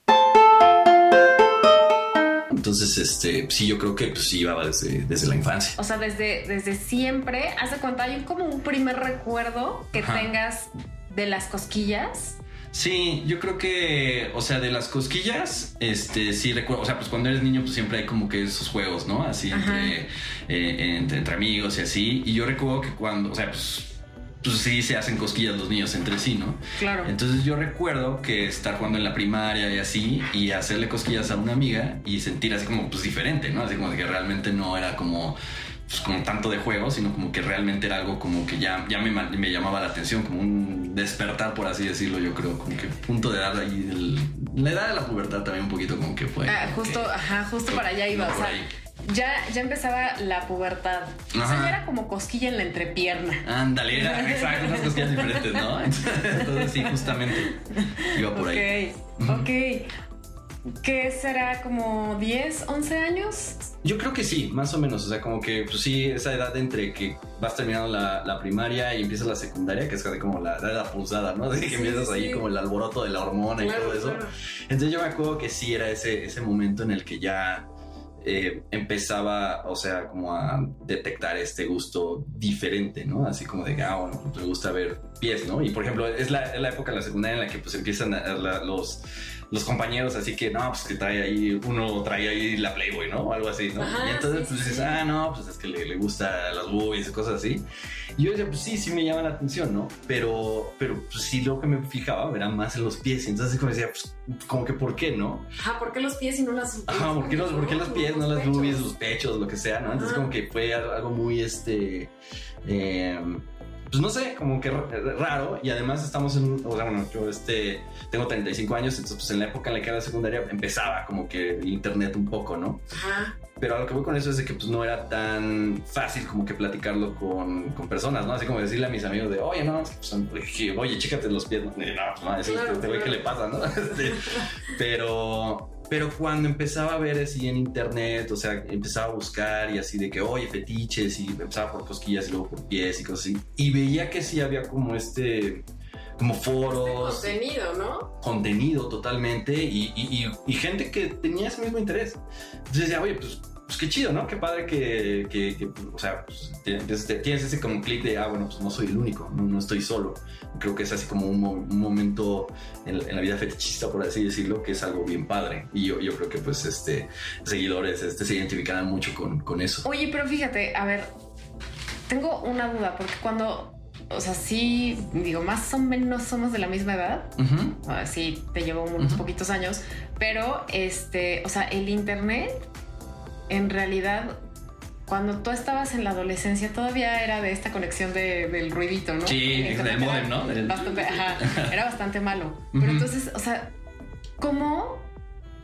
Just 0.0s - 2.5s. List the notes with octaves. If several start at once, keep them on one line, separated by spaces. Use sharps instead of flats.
C5 A5
A4
F4
F4
C5
A4
D#5
A4
D#4